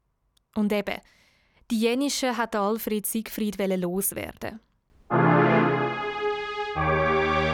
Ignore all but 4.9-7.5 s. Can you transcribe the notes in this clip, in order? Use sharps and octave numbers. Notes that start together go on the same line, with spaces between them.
C3 E3 A3 D4 F4 G#4
G#4
D#2 G4 C#5 D6